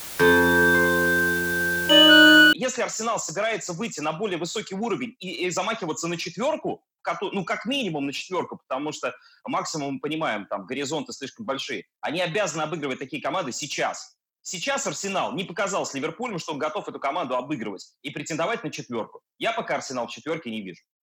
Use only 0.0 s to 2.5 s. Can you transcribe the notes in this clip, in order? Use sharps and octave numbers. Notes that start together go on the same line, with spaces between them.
F2 G6
C5
D#4 D5 F#7
F#6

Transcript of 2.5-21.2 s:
Если Арсенал собирается выйти на более высокий уровень и, и замахиваться на четверку, ну, как минимум на четверку, потому что максимум мы понимаем, там, горизонты слишком большие, они обязаны обыгрывать такие команды сейчас. Сейчас Арсенал не показал с Ливерпулем, что он готов эту команду обыгрывать и претендовать на четверку. Я пока Арсенал в четверке не вижу.